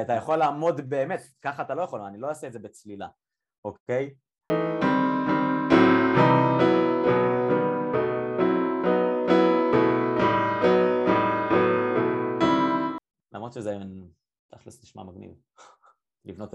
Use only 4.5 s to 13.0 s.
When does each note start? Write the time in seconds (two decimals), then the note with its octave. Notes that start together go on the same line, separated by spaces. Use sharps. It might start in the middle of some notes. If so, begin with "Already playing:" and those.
Already playing: E3 A3 D#4
4.81 D#3 G3 C4
5.26 D#3 G3 C4
5.70 A2 F#3 C4 E4
6.15 C3 E3 G3 D#4
6.59 F#3 B3 E4
7.04 B2 F#3 B3
7.48 D#3 G3 B3
7.93 B2 A3 D#4
8.38 F#3 C4 E4
8.84 F#3 B3 D#4
9.28 F#3 B3 E4
9.73 B2 A3 E4
10.16 A2 G3 D#4
10.61 F#3 B3 D#4
11.06 A2 G3 D#4
11.50 A2 F#3 B3
11.96 B2 A3 E4
12.41 D#3 G3 C4 E4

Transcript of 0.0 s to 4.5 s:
אתה יכול לעמוד באמת, ככה אתה לא יכול, אני לא אעשה את זה בצלילה, אוקיי?